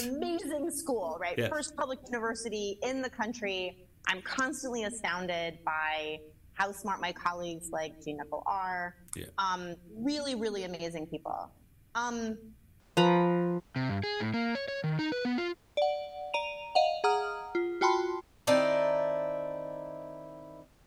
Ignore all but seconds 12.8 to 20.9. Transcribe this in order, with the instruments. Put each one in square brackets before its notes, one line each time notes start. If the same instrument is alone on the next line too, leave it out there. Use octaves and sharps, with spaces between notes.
[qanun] F3 B4 A#5 B5
[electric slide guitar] C3
G2
G#4
A2
A#3
C#5
C#5
D#3
D#4
B4
B3
F4
[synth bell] D5 F#5
D5 A#5 D#7 F7
D#5 F5 F#5
G#4 F#5 A#5 D#6 F6
F4
F4 F#4 G5 A5 B5 C6
[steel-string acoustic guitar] D#3 C4 D#4 E4 D5 A5